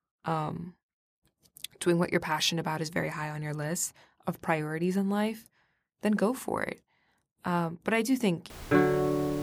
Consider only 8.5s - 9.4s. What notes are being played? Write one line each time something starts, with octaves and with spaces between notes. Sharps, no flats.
D3 F#3 F#4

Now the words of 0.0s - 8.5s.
um, doing what you're passionate about is very high on your list of priorities in life, then go for it. Um, but I do think,